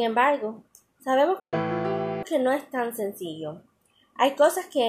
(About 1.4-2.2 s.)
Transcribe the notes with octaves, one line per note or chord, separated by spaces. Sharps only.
A2 E3 E4
F4
G4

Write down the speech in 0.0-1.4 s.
embargo, sabemos